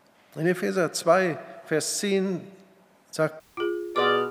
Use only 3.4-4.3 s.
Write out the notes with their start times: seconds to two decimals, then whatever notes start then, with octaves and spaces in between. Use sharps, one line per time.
3.57 F4 G#4
3.96 B2 G#4 D5 F#5 C6 D6 F6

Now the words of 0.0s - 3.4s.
In Epheser 2, Vers 10 sagt